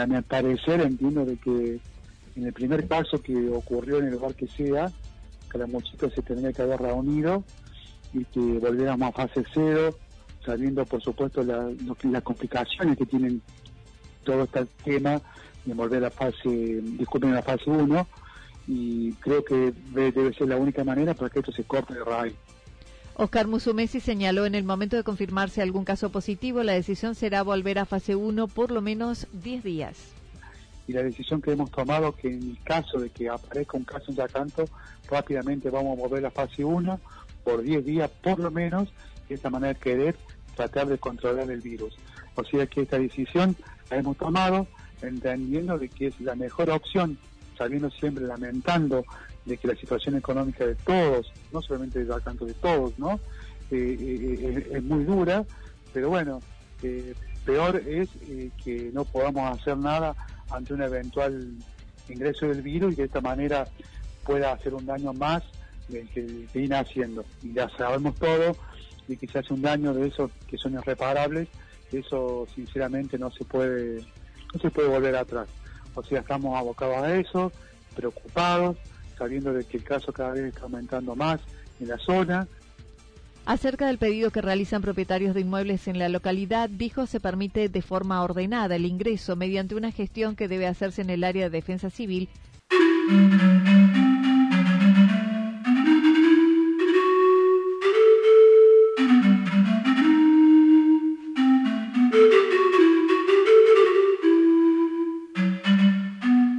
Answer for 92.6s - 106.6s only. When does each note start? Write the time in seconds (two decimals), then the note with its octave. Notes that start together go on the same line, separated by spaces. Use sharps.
92.71 F#4
92.80 E4
93.08 G3
93.31 G3
93.38 F#3
93.65 G3
93.94 C4
94.23 C4
94.51 F#3
94.65 F#3
94.80 G3
94.95 G3
95.08 A3
95.65 B3
95.75 C4
95.85 D#4
96.04 D#4
96.14 D#4
96.22 E4
96.79 F#4
96.87 E4
96.93 F#4
97.82 G4
97.94 A4
98.23 A4
98.98 C4
99.08 B3
99.22 G3
99.46 F#3
99.51 G3
99.65 A3
99.85 C4
99.96 C4
100.03 D#4
101.36 C4
101.64 A3
101.94 B3
102.12 A4
102.31 G4
102.50 F#4
102.72 F#4
102.79 E4
103.08 F#4
103.27 G4
103.46 A4
103.65 A4
103.75 G4
103.85 F#4
103.94 G4
104.22 E4
105.36 F#3
105.65 G3
105.78 G3
106.22 B3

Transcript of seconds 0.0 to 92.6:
a mi parecer entiendo de que en el primer caso que ocurrió en el lugar que sea, Calamuchita se tendría que haber reunido y que volviéramos a fase cero, sabiendo por supuesto la, las complicaciones que tienen todo este tema de volver a fase, disculpen, la fase 1 y creo que debe, ser la única manera para que esto se corte de raíz. Oscar Musumesi señaló en el momento de confirmarse algún caso positivo, la decisión será volver a fase 1 por lo menos 10 días. Y la decisión que hemos tomado que en el caso de que aparezca un caso en Yacanto, rápidamente vamos a volver a fase 1 por 10 días por lo menos, de esta manera querer tratar de controlar el virus. O sea que esta decisión hemos tomado entendiendo de que es la mejor opción, sabiendo siempre, lamentando de que la situación económica de todos, no solamente de tanto de todos, ¿no? Eh, eh, eh, es, muy dura, pero bueno, peor es que no podamos hacer nada ante un eventual ingreso del virus y de esta manera pueda hacer un daño más del que, viene haciendo. Y ya sabemos todo, y que se hace un daño de esos que son irreparables eso sinceramente no se puede, no se puede volver atrás. O sea, estamos abocados a eso, preocupados, sabiendo de que el caso cada vez está aumentando más en la zona. Acerca del pedido que realizan propietarios de inmuebles en la localidad, dijo se permite de forma ordenada el ingreso mediante una gestión que debe hacerse en el área de defensa civil,